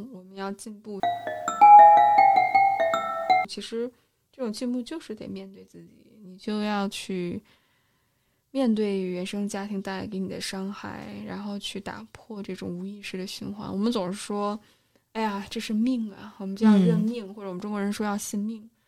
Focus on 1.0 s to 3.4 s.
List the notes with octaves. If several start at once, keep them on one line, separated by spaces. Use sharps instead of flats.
F5
D#5
E6
G#5
E5
F5
G5
F#5
G5
E5
E6
F#5